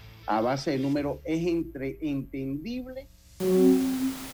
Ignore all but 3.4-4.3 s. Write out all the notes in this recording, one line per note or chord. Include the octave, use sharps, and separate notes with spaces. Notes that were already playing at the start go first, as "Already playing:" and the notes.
Already playing: F#3
C4